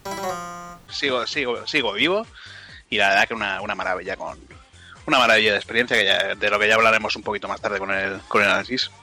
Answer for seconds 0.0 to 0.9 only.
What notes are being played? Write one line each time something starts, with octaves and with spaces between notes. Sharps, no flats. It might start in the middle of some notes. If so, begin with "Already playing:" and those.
G3
E4
G3
F#3
F3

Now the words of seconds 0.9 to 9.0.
sigo, sigo, sigo vivo y la verdad que una, una maravilla con una maravilla de experiencia que ya, de lo que ya hablaremos un poquito más tarde con el, con el análisis.